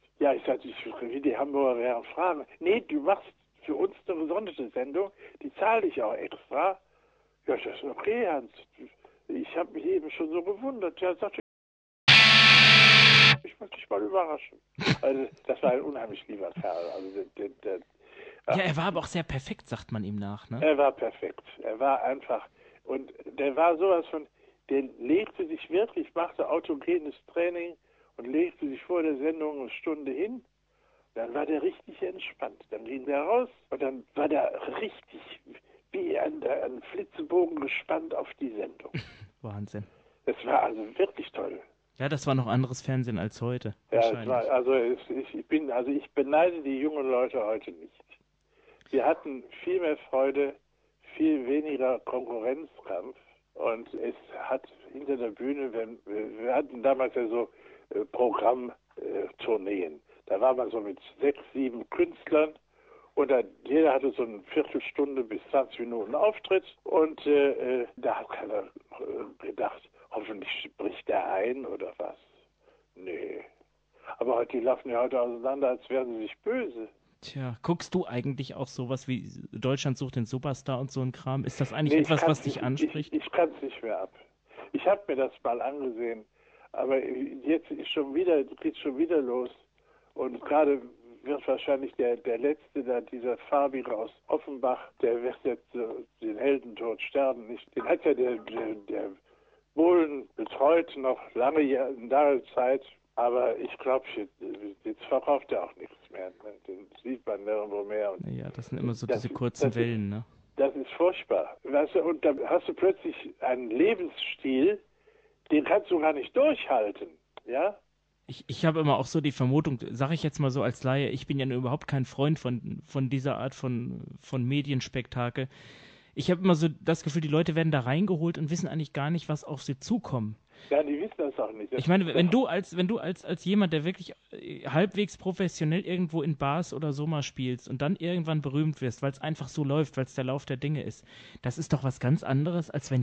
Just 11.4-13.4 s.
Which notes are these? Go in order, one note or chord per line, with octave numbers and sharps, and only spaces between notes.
C#2 A3